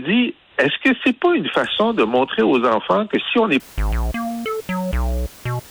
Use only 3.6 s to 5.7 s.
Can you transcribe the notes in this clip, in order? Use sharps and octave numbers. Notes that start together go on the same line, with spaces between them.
G#1
A#1
A#3
A4
F#3
B1
B2